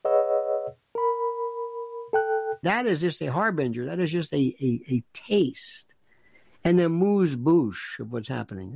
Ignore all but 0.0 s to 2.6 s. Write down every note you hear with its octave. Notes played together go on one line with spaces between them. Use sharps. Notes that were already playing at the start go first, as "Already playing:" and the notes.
G#4 B4 C#5 D#5 F#5 E6
A#4 B5
A4 G5 F#6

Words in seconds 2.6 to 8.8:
That is just a harbinger. That is just a, a, a taste and a moose bouche of what's happening.